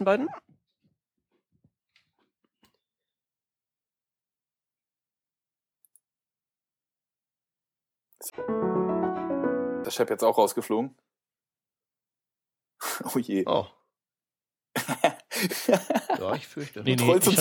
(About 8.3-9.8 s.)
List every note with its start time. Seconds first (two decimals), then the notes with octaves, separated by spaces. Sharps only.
8.38 B4
8.48 A3 A4
8.62 F#3 F#4
8.75 F#3 F#4
8.89 E4 E5
9.03 F#4 F#5
9.16 E4 E5
9.30 C#4 C#5
9.44 B3 B4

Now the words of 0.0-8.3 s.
beiden? Ist